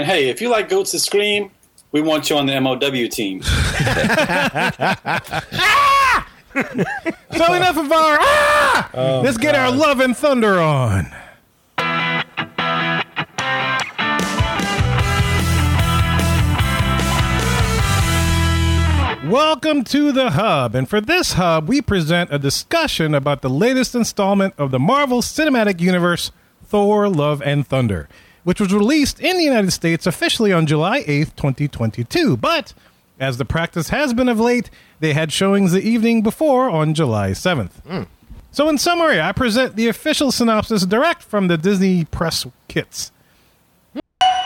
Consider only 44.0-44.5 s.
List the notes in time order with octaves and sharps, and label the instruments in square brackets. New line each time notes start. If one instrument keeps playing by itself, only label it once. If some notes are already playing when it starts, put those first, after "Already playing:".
[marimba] F#5